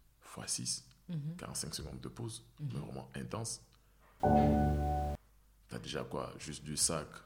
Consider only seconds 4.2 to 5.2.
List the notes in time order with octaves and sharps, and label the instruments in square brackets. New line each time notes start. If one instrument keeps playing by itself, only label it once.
[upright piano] D2 D5 F#5
D2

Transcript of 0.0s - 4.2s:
fois 6, 45 secondes de pause, mais vraiment intense.